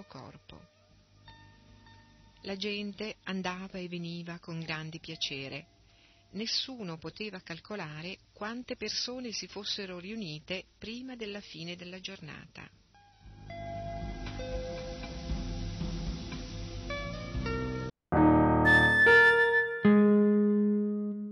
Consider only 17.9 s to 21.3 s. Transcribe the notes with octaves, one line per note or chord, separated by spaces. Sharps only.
D#1 D#4
A6
A#4
G#3